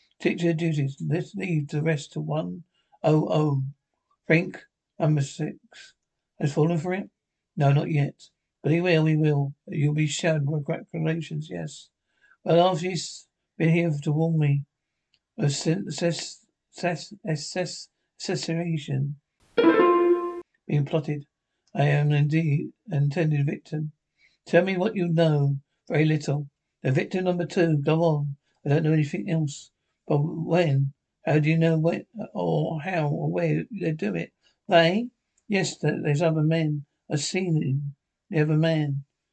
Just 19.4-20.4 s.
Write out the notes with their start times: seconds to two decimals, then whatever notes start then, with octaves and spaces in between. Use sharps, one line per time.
19.58 A#4
19.64 E4
19.69 C5
19.74 A4
19.79 F4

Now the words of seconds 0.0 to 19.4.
To your duties. Let's leave the rest to one oh oh. Frank, number six, has fallen for it? No, not yet. But he will, he will. You'll be with congratulations, yes. Well, after he's been here to warn me of assassination